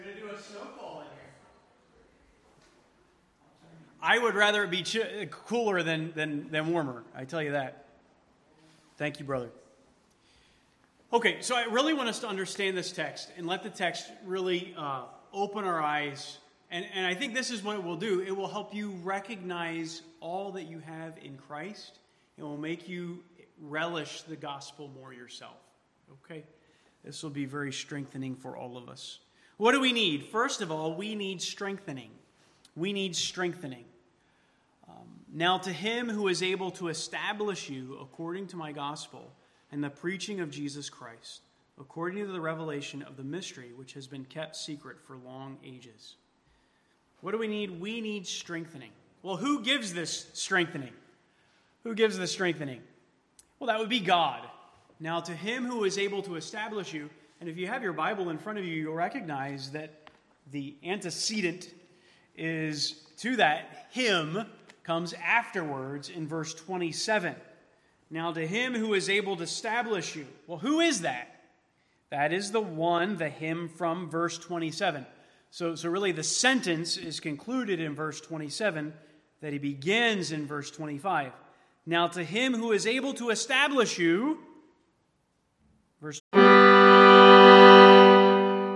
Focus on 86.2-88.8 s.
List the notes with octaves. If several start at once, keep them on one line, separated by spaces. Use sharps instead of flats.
G3 B3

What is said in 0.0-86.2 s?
going to do a snowfall in here. I would rather it be ch- cooler than, than, than warmer. I tell you that. Thank you, brother. Okay, so I really want us to understand this text and let the text really uh, open our eyes. And, and I think this is what it will do it will help you recognize all that you have in Christ, it will make you relish the gospel more yourself. Okay? This will be very strengthening for all of us. What do we need? First of all, we need strengthening we need strengthening. Um, now, to him who is able to establish you according to my gospel and the preaching of Jesus Christ, according to the revelation of the mystery which has been kept secret for long ages. What do we need? We need strengthening. Well, who gives this strengthening? Who gives the strengthening? Well, that would be God. Now, to him who is able to establish you, and if you have your Bible in front of you, you'll recognize that the antecedent is to that him comes afterwards in verse 27. Now, to him who is able to establish you. Well, who is that? That is the one, the him from verse 27. So, so really, the sentence is concluded in verse 27 that he begins in verse 25. Now, to him who is able to establish you, verse